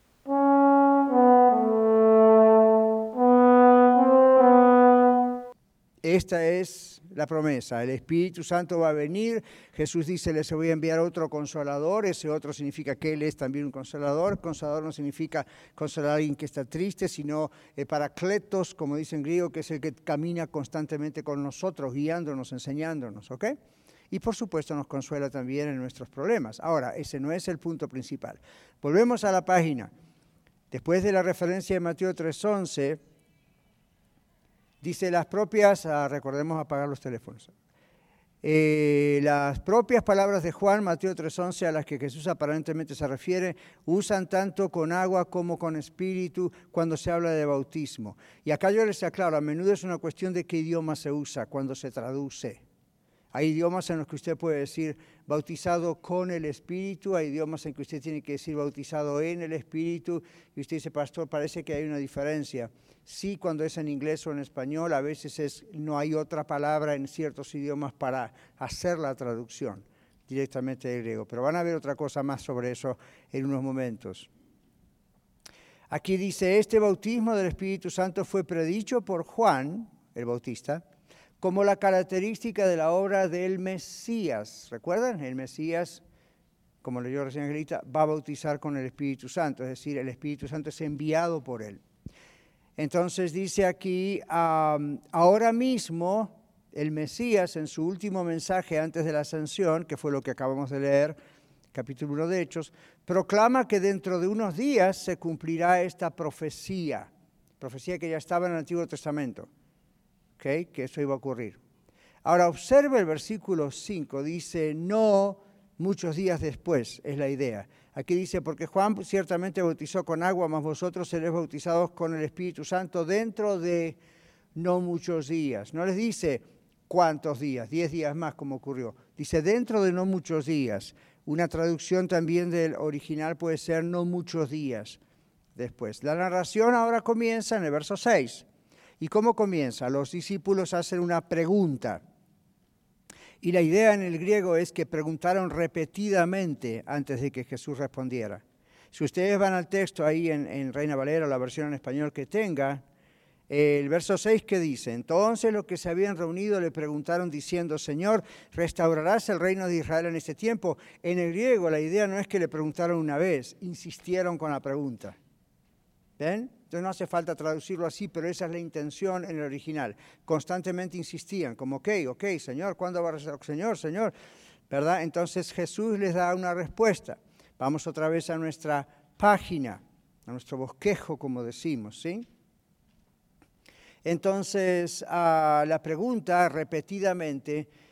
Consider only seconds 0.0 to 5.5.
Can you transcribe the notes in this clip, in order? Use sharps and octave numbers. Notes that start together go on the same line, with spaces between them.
C#4
B3
A3
B3
C4
B3